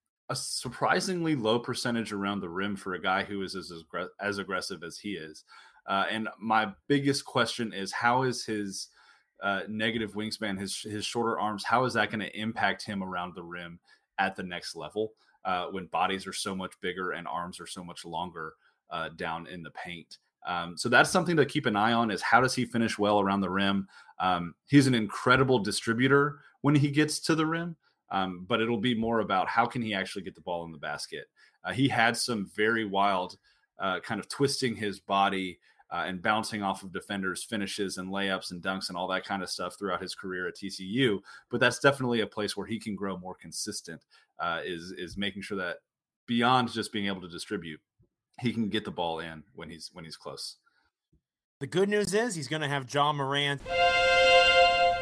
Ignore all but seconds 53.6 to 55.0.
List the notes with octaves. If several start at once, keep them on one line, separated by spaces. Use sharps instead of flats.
C5 F5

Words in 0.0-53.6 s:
a, surprisingly low percentage around the rim for a guy who is as, as aggressive as he is. Uh, and my biggest question is how is his uh, negative wingspan, his his shorter arms, how is that going to impact him around the rim at the next level uh, when bodies are so much bigger and arms are so much longer uh, down in the paint? Um, so that's something to keep an eye on is how does he finish well around the rim? Um, he's an incredible distributor when he gets to the rim, um, but it'll be more about how can he actually get the ball in the basket. Uh, he had some very wild uh, kind of twisting his body uh, and bouncing off of defenders, finishes and layups and dunks and all that kind of stuff throughout his career at TCU. But that's definitely a place where he can grow more consistent. Uh, is is making sure that beyond just being able to distribute, he can get the ball in when he's when he's close. The good news is he's going to have Ja Morant.